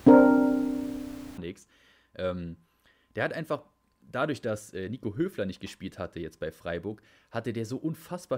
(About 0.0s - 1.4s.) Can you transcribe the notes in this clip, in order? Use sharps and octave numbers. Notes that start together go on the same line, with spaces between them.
C4 D4 A#4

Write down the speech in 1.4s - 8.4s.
nichts. Ähm, der hat einfach, dadurch, dass äh, Nico Höfler nicht gespielt hatte jetzt bei Freiburg, hatte der so unfassbar